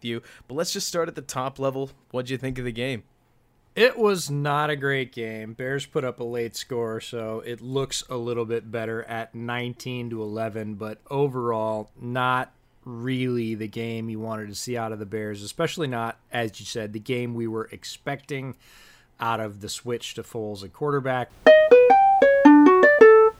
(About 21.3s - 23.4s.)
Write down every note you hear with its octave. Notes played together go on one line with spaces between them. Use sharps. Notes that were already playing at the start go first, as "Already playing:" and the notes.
D#5
B4
G5
C#5
D4
F#4
D5
A4